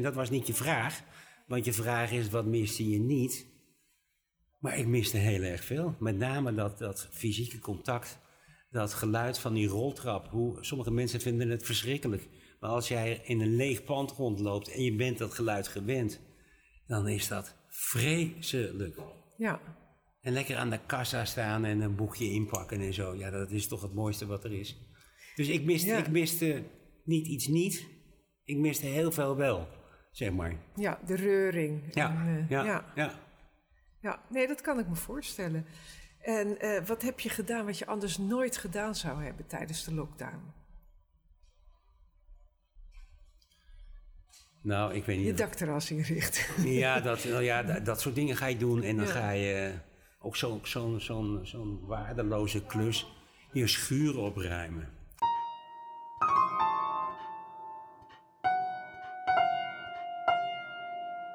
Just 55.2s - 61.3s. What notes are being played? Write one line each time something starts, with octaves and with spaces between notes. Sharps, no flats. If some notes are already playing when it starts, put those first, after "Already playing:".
A#5
D#6
C#6
C6
A5
F#5
F#5
F5
F5